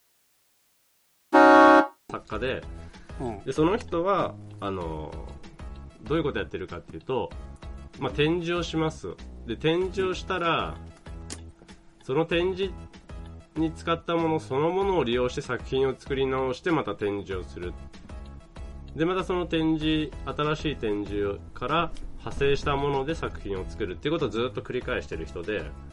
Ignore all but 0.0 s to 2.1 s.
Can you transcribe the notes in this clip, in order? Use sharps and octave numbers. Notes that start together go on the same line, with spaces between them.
C#4 D#4 F#4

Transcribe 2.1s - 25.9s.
作家で、うん。で、その人は、あの、どういうことやってるかっていうと、まあ、展示をします。で、展示をしたら、その展示に使ったものそのものを利用して作品を作り直してまた展示をする。で、またその展示、新しい展示から派生したもので作品を作る。っていうことをずっと繰り返してる人で、